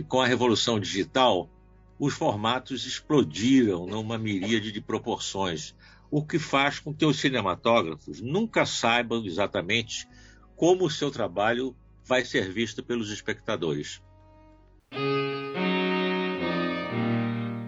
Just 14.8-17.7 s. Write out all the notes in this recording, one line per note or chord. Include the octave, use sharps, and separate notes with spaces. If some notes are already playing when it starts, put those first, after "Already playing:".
C#3 G#4
F#3 C#4 D#4
F2 D#4 D5
A#2 G3 D#4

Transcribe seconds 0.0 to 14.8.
com a revolução digital, os formatos explodiram numa miríade de proporções, o que faz com que os cinematógrafos nunca saibam exatamente como o seu trabalho vai ser visto pelos espectadores.